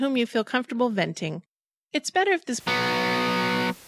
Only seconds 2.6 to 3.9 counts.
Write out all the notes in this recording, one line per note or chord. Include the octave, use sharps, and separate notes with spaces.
F#3 B3